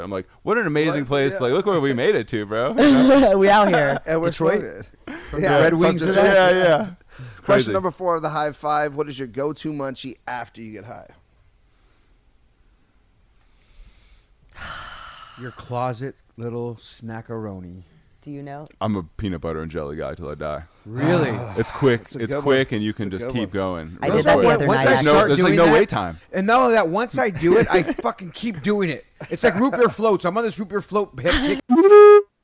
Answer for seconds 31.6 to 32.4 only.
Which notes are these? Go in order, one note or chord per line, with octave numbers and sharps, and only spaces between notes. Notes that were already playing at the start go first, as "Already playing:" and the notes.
B3
E4
G4
G#4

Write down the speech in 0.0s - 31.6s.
I'm like, what an amazing Like, place! yeah. Like, look where we made it to, bro. You know? we out here. And we're Detroit? From the Red Wings of Detroit. that? yeah, yeah. Crazy. Question number four of the high five: What is your go-to munchie after you get high? Your closet little snackaroni. Do you know? I'm a peanut butter and jelly guy till I die. Really? It's quick. That's a It's quick, one. and you can That's just good keep going. I did that the other once night, I There's no, there's like no that, wait time. And not only that, once I do it, I fucking keep doing it. It's like root beer floats. I'm on this root beer float hip kick.